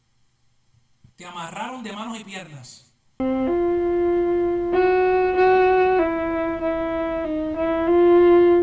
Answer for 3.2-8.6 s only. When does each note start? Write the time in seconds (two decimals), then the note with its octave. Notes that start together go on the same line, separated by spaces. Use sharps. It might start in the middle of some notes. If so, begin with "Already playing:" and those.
Already playing: C4
3.48 F4
4.73 F#4
5.36 F#4
5.98 E4
6.61 E4
7.25 D#4
7.56 E4
7.87 F4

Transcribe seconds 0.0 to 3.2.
Te amarraron de manos y piernas.